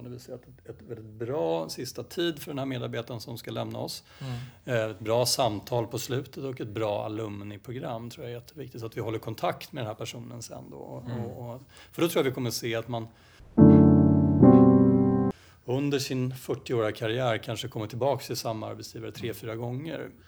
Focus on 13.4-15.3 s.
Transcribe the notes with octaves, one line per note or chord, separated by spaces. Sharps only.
F#2 D3 A3 E4
B2 G3 C4 F#4